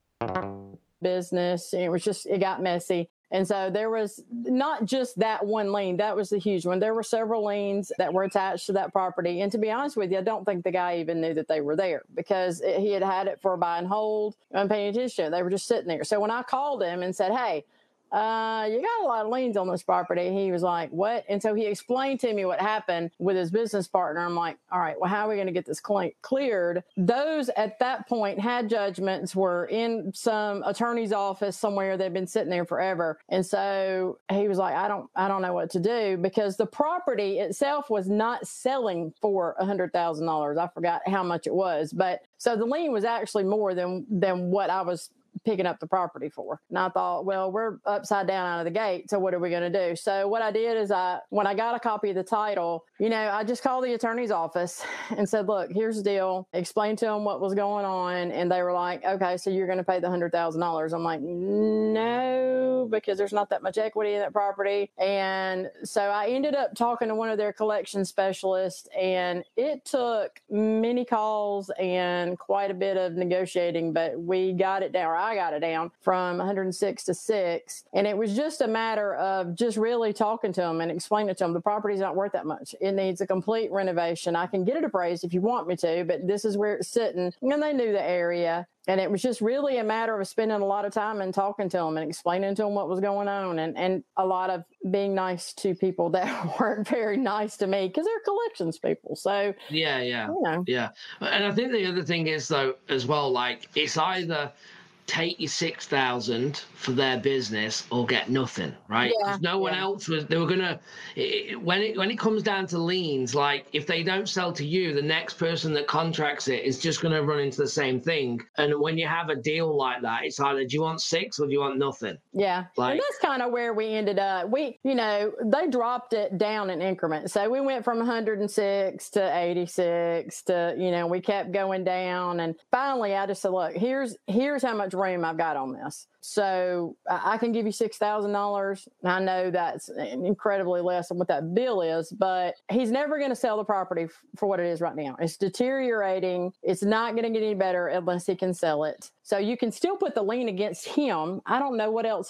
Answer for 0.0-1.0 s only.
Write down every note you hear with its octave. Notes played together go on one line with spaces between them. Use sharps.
A#2
F#2
F#3
G2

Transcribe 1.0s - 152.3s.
business it was just, it got messy. And so there was not just that one lien, that was the huge one. There were several liens that were attached to that property. And to be honest with you, I don't think the guy even knew that they were there because he had had it for a buy and hold, unpaid attention. They were just sitting there. So when I called him and said, Hey, uh, you got a lot of liens on this property. He was like, what? And so he explained to me what happened with his business partner. I'm like, all right, well, how are we going to get this cl- cleared? Those at that point had judgments were in some attorney's office somewhere. They've been sitting there forever. And so he was like, I don't, I don't know what to do because the property itself was not selling for a hundred thousand dollars. I forgot how much it was, but so the lien was actually more than, than what I was picking up the property for. And I thought, well, we're upside down out of the gate. So what are we going to do? So what I did is I, when I got a copy of the title, you know, I just called the attorney's office and said, look, here's the deal. Explained to them what was going on. And they were like, okay, so you're going to pay the hundred thousand dollars. I'm like, no, because there's not that much equity in that property. And so I ended up talking to one of their collection specialists and it took many calls and quite a bit of negotiating, but we got it down. I got it down from 106 to six. And it was just a matter of just really talking to them and explaining to them the property's not worth that much. It needs a complete renovation. I can get it appraised if you want me to, but this is where it's sitting. And they knew the area. And it was just really a matter of spending a lot of time and talking to them and explaining to them what was going on and, and a lot of being nice to people that weren't very nice to me because they're collections people. So, yeah, yeah, you know. yeah. And I think the other thing is, though, as well, like it's either take your 6000 for their business or get nothing right? Yeah, no one yeah. else was they were gonna it, when it when it comes down to liens like if they don't sell to you the next person that contracts it is just gonna run into the same thing. And when you have a deal like that it's either do you want six or do you want nothing? Yeah like, and that's kind of where we ended up. We you know they dropped it down in increments. So we went from 106 to 86 to you know we kept going down. And finally i just said look here's here's how much room I've got on this. So I can give you six thousand dollars. I know that's incredibly less than what that bill is, but he's never going to sell the property f- for what it is right now. It's deteriorating. It's not going to get any better unless he can sell it. So you can still put the lien against him. I don't know what else